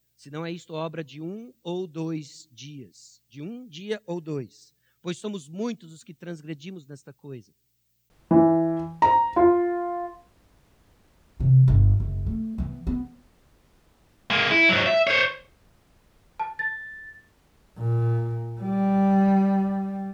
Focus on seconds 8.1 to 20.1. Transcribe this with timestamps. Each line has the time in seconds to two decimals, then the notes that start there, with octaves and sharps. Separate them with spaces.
8.31 E3
9.02 A#5
9.36 F4
11.40 C3 E3
11.68 G1
12.00 F#1
12.26 A3
12.58 E3 B3
12.87 B3
14.31 G#3 A#3
14.51 E4
14.69 G#2 F#3
14.86 E5
15.07 C5 C#5
16.40 A5
16.59 A6
17.78 A#2
18.61 G3